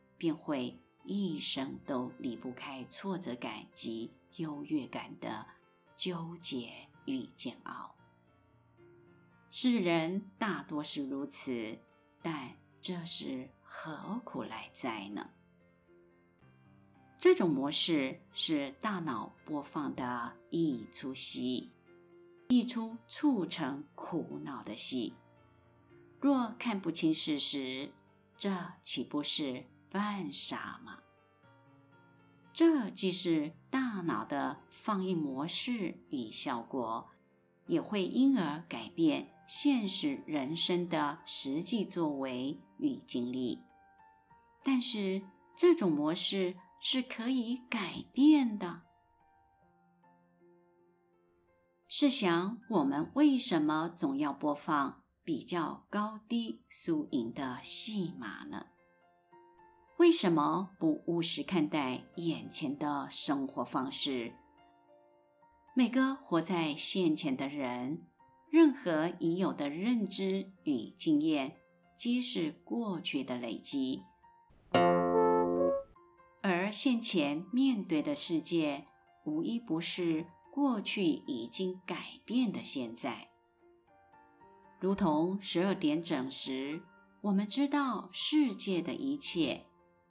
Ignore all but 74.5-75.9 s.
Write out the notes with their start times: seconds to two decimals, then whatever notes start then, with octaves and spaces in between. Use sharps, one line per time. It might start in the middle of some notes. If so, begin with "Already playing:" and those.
74.74 F2 F3
75.14 A4
75.58 C#5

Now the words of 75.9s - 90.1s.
而现前面对的世界，无一不是过去已经改变的现在。如同十二点整时，我们知道世界的一切，